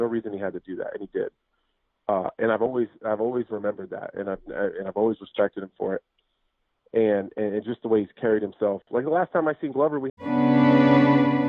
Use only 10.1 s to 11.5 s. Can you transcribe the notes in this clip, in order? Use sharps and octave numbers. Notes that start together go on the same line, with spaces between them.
C#3 B3 C#4 D4 B4